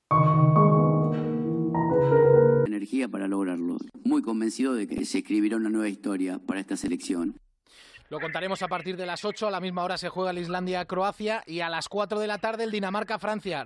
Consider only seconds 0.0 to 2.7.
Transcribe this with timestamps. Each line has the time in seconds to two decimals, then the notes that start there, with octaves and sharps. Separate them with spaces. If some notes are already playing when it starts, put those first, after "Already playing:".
0.11 D#3 C#6
0.34 D#3
0.56 G#3 C#6
0.77 B3
1.00 A#3
1.23 A#3
1.45 E3
1.67 E3
1.74 A#5
1.89 C#3 B4
2.11 C#3 A#4
2.22 B4
2.34 A#3 B4